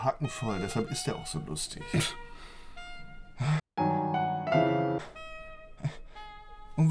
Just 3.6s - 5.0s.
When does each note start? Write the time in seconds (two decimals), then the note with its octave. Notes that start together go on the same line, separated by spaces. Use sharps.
3.77 G2 D#3 F#3 G#5
4.14 F#5
4.47 E5
4.52 F2 C#3 E3 F5